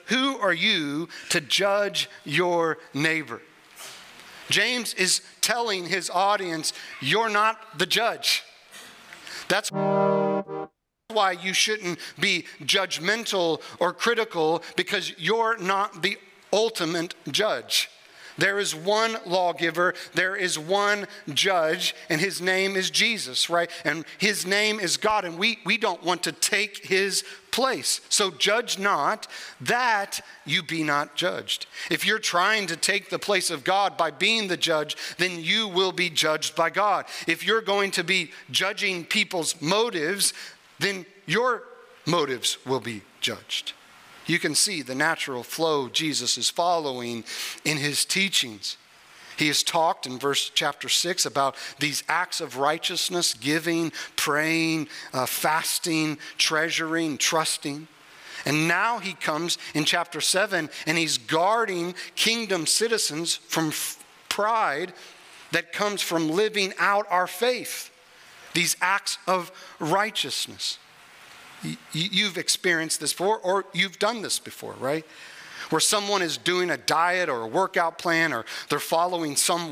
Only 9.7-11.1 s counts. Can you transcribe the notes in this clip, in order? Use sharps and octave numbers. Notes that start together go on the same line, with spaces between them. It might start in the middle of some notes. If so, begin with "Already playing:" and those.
D#3 G3
D#3 G3